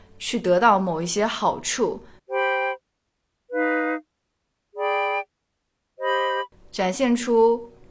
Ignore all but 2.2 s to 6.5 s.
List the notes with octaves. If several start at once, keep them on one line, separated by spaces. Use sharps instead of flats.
G4 C5 G5 B5
D#4 B4 F5
G#4 D5 G5 B5
G4 C5 D#5 B5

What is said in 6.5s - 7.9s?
展现出